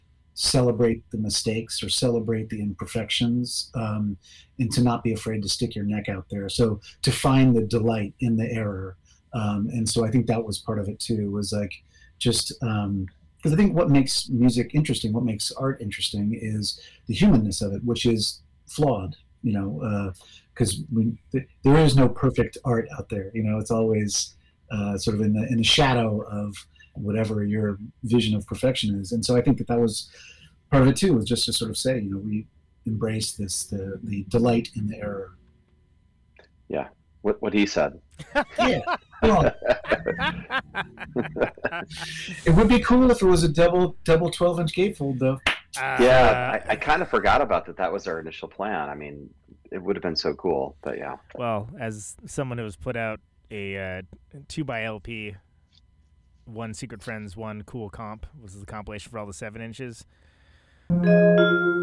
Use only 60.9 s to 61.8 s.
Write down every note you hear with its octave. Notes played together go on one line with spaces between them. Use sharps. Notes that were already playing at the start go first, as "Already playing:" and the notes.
Already playing: F3
G#4 D#5
F4